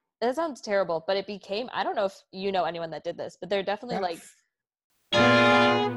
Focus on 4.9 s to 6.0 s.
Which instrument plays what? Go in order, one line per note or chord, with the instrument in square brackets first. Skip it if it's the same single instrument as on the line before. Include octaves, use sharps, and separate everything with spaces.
[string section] A#2 B3 [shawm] F4 [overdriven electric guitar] G#4 [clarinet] D5